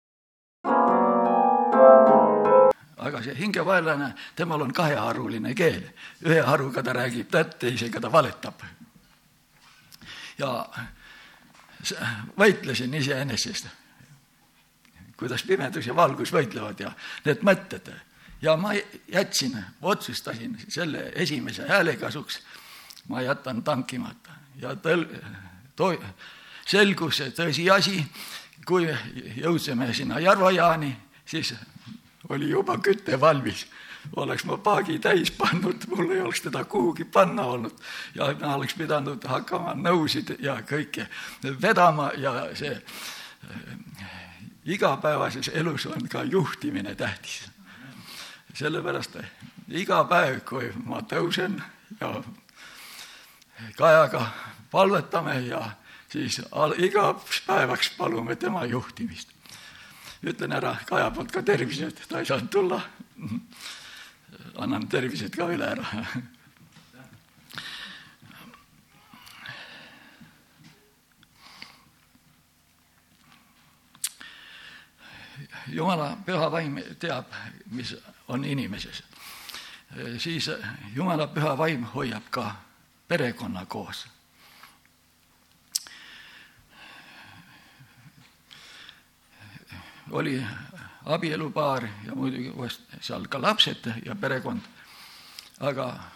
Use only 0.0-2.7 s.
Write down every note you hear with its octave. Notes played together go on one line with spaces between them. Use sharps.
A#3 B3 C#4 F4
F#3 D5
G5 G#5
A3 A#3 C4 G4
D#3 G#3 B4
A4 B4 C5 G#5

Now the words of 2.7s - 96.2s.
aga see hingevaenlane, temal on kaheharuline keel, ühe haruga ta räägib tõtt, teisega ta valetab. ja võitlesin iseenesest, kuidas pimedus ja valgus võitlevad ja need mõtted ja ma jätsin, otsustasin selle esimese hääle kasuks, ma jätan tankimata ja tõl-, selgus tõsiasi, kui jõudsime sinna Järva-Jaani, siis oli juba küte valmis. oleks ma paagi täis pannud, mul ei oleks teda kuhugi panna olnud ja ma oleks pidanud hakkama nõusid ja kõike vedama ja see äh, igapäevases elus on ka juhtimine tähtis. sellepärast iga päev, kui ma tõusen ja Kajaga palvetame ja siis igaks päevaks palume tema juhtimist. ütlen ära Kaja poolt ka tervised, ta ei saanud tulla. annan tervised ka üle ära. jumala püha vaim teab, mis on inimeses. siis jumala püha vaim hoiab ka perekonna koos. oli abielupaar ja muidugi seal ka lapsed ja perekond. aga